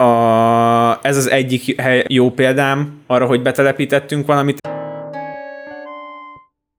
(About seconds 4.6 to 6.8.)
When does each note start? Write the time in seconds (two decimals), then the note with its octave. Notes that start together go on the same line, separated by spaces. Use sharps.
4.64 A#2 D3 D#3 C4 E4 D5
5.13 C#4 C#5
5.67 D4 F#5
5.85 C6